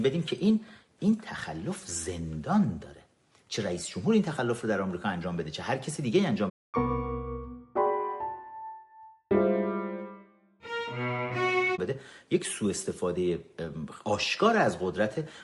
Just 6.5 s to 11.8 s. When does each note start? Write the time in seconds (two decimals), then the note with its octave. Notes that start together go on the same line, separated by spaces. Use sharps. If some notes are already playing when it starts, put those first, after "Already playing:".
6.74 C2 B3 A#4 C#6 D6
7.75 F#4 G#4 D5 G5 B5 C6
8.20 A5
9.31 G3 G#3 E4 F4 C5
10.64 A#4
10.92 B2
11.34 F#4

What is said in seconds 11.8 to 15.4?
بده یک سوء استفاده آشکار از قدرت.